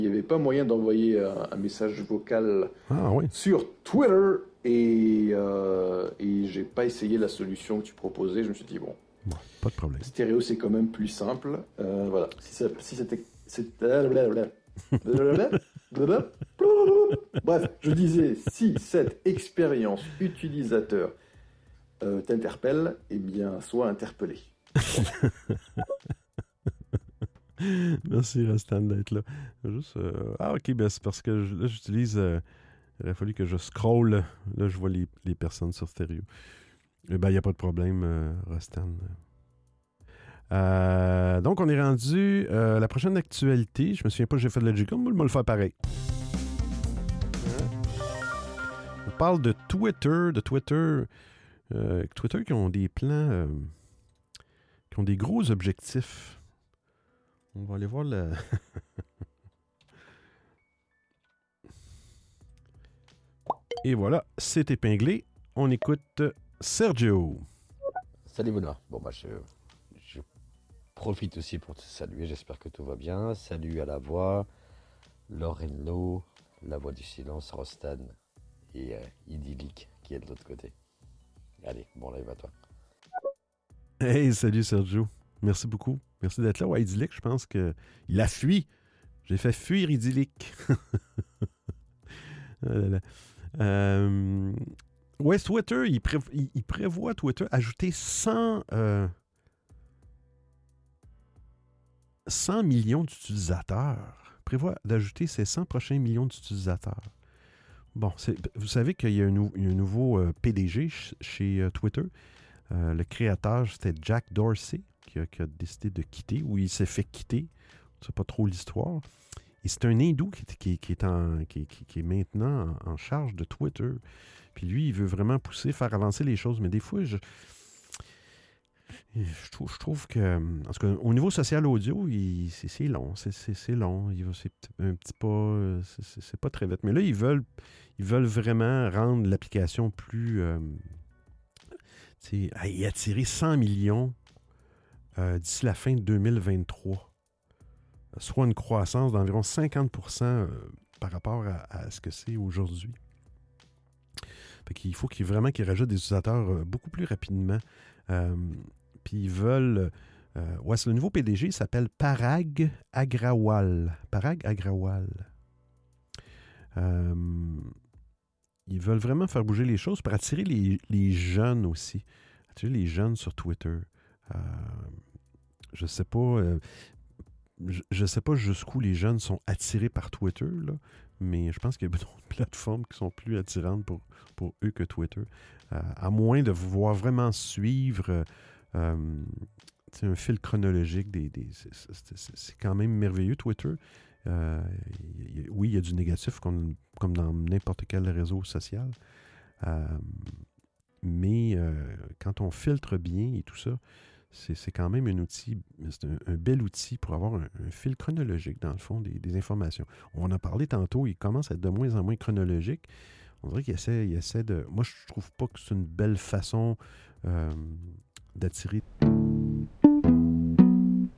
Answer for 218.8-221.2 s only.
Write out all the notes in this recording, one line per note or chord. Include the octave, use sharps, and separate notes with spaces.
D2 A2
D4
E2 E3 B3
F#3 B3